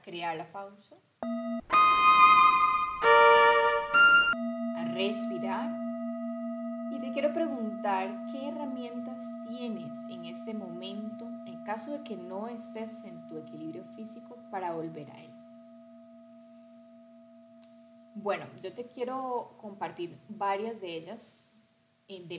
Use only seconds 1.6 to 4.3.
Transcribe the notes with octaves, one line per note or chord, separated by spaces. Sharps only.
C6 D#6
A#4 D5
F6